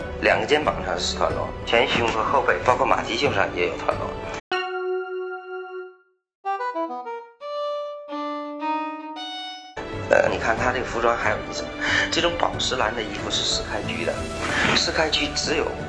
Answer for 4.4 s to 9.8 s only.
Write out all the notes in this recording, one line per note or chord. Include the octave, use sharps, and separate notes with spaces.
F#4 F6
G4
B4
E4
B3
A#4
D5
D4
D#4
F#5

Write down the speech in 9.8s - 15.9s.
呃，你看他这个服装还有意思，这种宝石蓝的衣服是石开居的，石开居只有